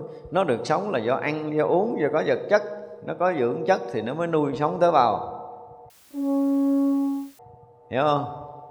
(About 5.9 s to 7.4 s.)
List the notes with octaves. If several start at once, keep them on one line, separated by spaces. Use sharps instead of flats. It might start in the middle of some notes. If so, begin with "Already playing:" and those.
C#4